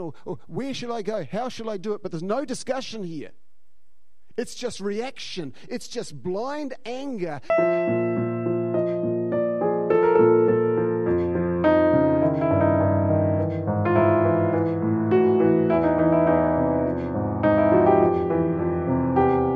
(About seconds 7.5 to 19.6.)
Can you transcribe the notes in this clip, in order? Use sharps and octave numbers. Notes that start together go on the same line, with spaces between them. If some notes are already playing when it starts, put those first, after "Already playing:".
Already playing: E5
F3
A#2
A#2
F3
F3 D#5
A#2
A#2 D5
F3 G#4
F3 A4
A#4
A#2 A4
A#2 A4
F3
F2
F3
F2 D#4
C#3
D#3 E4
E4
G2
D#4
G2
D#3
E3
G#2
F4
G#2 E4
E3
E3
A2
A2 F#4
E3
E2 E4
D#4
E3 D#4
E4
E2 D#4
C3
F3
G#2
G#2 D#4
E4
F3 F#4
G4
F2
E3
F2
C3
E2 G4